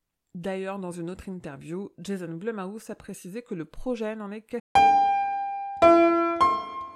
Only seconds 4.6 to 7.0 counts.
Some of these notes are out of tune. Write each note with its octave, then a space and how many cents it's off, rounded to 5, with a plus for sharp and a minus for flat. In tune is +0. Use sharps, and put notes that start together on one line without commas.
G5 +25
E4 +40
C6 +30